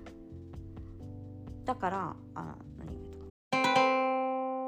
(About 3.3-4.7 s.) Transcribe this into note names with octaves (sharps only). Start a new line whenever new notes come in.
C4
B4
C4